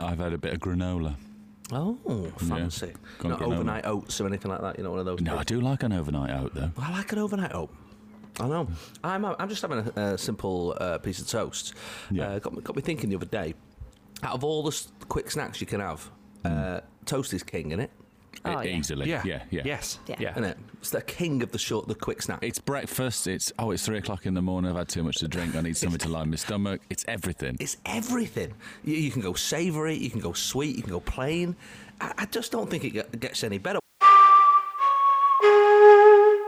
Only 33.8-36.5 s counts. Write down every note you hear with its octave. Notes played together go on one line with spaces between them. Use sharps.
D6
C#6
G#4